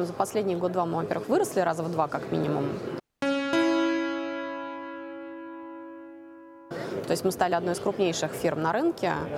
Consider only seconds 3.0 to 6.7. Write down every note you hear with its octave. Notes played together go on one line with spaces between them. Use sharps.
C#4
E4